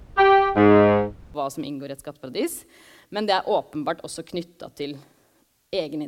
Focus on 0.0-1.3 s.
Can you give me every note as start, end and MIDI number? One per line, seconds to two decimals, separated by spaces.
0.18 0.49 67
0.56 1.04 44